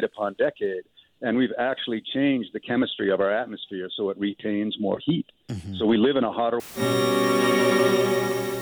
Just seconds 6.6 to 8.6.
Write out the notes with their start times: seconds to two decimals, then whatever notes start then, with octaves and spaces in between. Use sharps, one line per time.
6.76 B2 G3 C#4 A#6